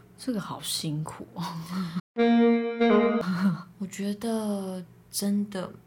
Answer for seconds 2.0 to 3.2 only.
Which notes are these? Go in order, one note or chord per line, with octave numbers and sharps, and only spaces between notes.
A#3
A#3
G#3